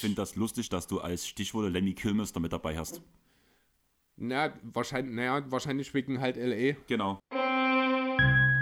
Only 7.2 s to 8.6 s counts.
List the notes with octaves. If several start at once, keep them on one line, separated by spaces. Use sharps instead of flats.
C4
C2 G#6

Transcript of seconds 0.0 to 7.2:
finde das lustig, dass du als Stichwort Lenny Kilmister mit dabei hast. Na, wahrscheinlich, naja, wahrscheinlich wegen halt LA. Genau,